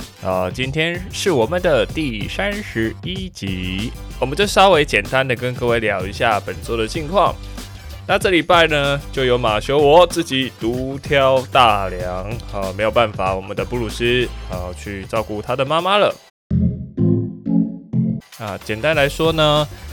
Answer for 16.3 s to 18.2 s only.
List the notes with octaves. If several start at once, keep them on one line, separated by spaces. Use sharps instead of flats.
E2 C3 F3 G#3
A2 E3 G#3 C4 F4
F3 A3 C#4
C3 F3 A3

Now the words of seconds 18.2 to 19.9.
啊，简单来说呢，